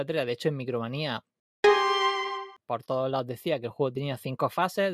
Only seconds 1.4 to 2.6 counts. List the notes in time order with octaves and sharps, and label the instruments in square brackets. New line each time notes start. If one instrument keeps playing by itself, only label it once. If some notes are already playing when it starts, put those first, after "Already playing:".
[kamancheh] G4 C6 [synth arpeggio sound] G#4 G#5 A#6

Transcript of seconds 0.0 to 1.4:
de la Tierra, de hecho en Micromanía,